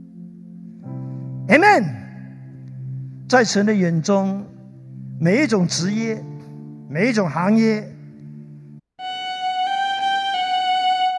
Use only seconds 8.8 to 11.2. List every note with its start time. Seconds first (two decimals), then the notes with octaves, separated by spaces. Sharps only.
9.01 F#5
9.67 G5
10.01 G5
10.34 F#5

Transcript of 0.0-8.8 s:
，Amen。在神的眼中，每一种职业、每一种行业，